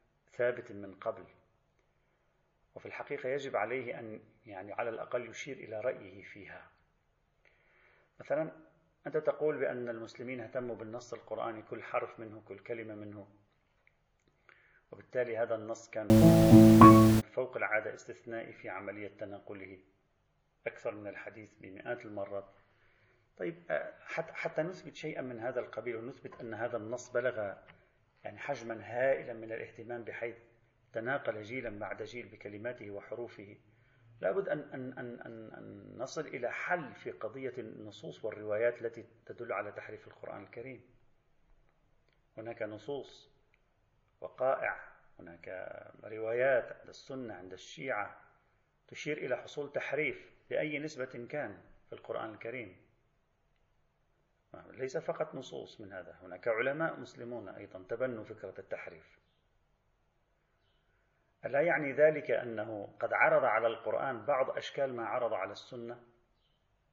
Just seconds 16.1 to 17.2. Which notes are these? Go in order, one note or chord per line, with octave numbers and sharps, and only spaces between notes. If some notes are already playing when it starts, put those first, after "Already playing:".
Already playing: A2
E3
A2
A2 C#6